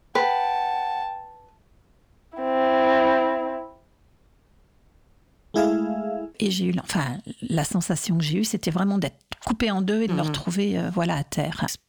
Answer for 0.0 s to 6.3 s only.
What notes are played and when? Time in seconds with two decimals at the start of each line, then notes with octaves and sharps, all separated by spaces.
0.15 B4 F#5 G5 A5
2.38 C4 E4
5.54 G#3 A3 E4 G#4 E5 F5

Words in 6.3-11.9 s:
Et j'ai eu, enfin, la sensation que j'ai eue, c'était vraiment d'être coupé en deux et de me Mhm. retrouver, euh, voilà, à terre.